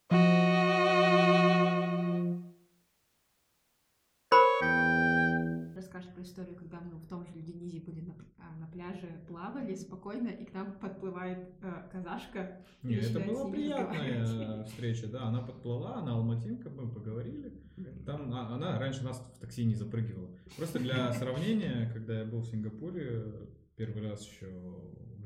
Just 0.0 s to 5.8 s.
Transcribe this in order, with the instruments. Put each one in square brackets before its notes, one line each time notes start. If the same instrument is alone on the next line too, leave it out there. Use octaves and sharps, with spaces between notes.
[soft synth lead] F3 [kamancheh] F#4 D#5
[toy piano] A#4 C5 B5 [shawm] C#5
[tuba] E2 [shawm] G5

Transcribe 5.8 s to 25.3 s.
расскажешь про историю, когда мы в том же Леденизе были на, а, на пляже, плавали спокойно, и к нам подплывает э, казашка. Не, это была приятная встреча, да, она подплыла, она алматинка, мы поговорили. Там а, она раньше нас в такси не запрыгивала. Просто для сравнения, когда я был в Сингапуре, первый раз еще в